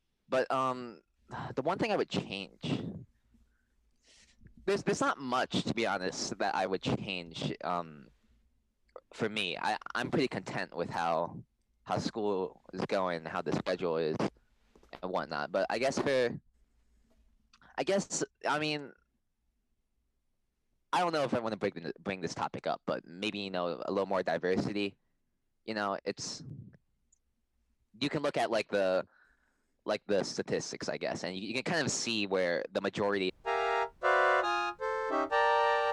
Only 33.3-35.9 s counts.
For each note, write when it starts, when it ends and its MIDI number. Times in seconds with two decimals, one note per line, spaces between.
33.46 33.83 67
33.46 33.83 70
33.46 33.83 76
33.46 33.83 77
33.46 33.83 80
33.46 33.83 82
34.03 34.40 66
34.03 34.40 71
34.03 34.40 72
34.03 34.40 74
34.03 34.40 76
34.03 34.40 77
34.43 34.69 65
34.43 34.69 80
34.43 34.69 87
34.43 34.69 89
34.81 35.09 69
34.81 35.09 72
35.11 35.23 61
35.11 35.23 63
35.11 35.23 67
35.11 35.23 76
35.31 35.90 70
35.31 35.90 74
35.31 35.90 79
35.31 35.90 81
35.31 35.90 82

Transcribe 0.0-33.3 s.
But um, the one thing I would change, there's there's not much to be honest that I would change. Um, for me, I I'm pretty content with how how school is going, how the schedule is, and whatnot. But I guess for, I guess I mean, I don't know if I want to bring bring this topic up, but maybe you know a little more diversity. You know, it's you can look at like the like the statistics, I guess, and you, you can kind of see where the majority